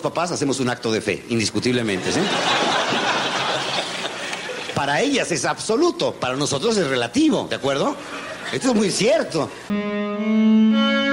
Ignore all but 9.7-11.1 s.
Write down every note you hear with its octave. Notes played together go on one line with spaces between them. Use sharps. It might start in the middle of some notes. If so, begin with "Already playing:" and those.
Already playing: G#3
A3
C#4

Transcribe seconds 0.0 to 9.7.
papás hacemos un acto de fe, indiscutiblemente. ¿sí? Para ellas es absoluto, para nosotros es relativo, ¿de acuerdo? Esto es muy cierto.